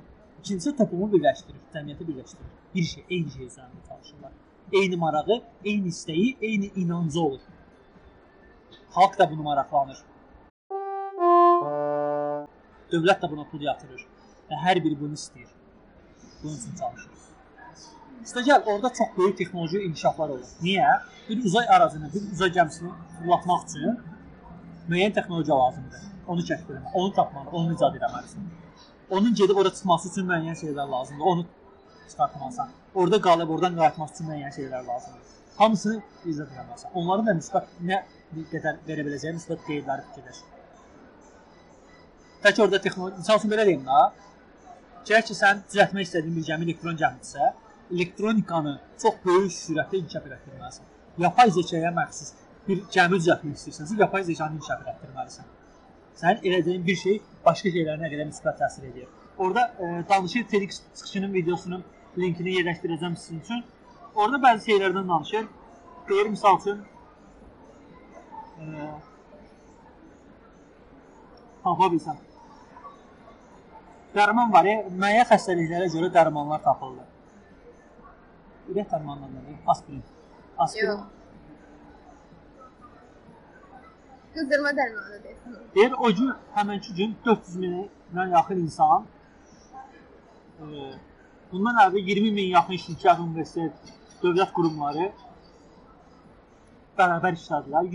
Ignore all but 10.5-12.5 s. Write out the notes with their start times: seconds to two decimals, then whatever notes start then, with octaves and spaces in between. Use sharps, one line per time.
10.71 G4
11.19 F4
11.62 D3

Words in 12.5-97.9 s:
Dövlət də buna pul yatırır. Və hər biri bunu istəyir. Bunun üçün çalışır. İstəyir, orada çox böyük texnoloji inkişaflar olur. Niyə? Bir uzay aracını, bir uzay gəmisini fırlatmaq üçün müəyyən texnologiya lazımdır. Onu kəşf etmək, onu tapmalı, onu icad etməlisən. Onun gedib ora çıxması üçün müəyyən şeylər lazımdır. Onu çıxartmalısan. Orada qalıb oradan qayıtmaq üçün müəyyən şeylər lazımdır. Hamısını icad etməlisən. Onların da müsbət nə qədər verə biləcəyi müsbət qeydləri fikirləş. Tək orada texnologiya, məsəl üçün belə deyim də. Gəlir ki, sən düzəltmək istədiyin bir gəmi elektron gəmidirsə, elektronikanı çox böyük sürətlə inkişaf etdirməlisən. Yapay zəkaya məxsus bir gəmi düzəltmək istəyirsənsə, yapay zekanı inkişaf etdirməlisən. Sənin elədiyin bir şey başqa şeylərə nə qədər müsbət təsir edir. Orada e, danışır TEDx çıxışının videosunun linkini yerləşdirəcəm sizin üçün. Orada bəzi şeylərdən danışır. Deyir misal üçün e, tapa bilsəm. Dərman var, müəyyən xəstəliklərə görə dərmanlar tapılır. Ürək dərmanları nədir? Aspirin. Aspirin. Yox. Qızdırma dərmanı desin. Deyir o gün həmənki gün 400 mindən yaxın insan e, bundan əvvəl 20 min yaxın şirkət, universitet, dövlət qurumları bərabər işlədilər.